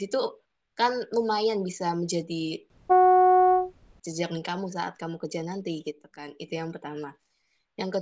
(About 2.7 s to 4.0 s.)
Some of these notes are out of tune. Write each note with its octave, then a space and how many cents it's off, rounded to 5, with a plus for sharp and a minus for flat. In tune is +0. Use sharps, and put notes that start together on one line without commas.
F#4 -10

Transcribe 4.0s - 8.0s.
jejaring kamu saat kamu kerja nanti gitu kan. Itu yang pertama. Yang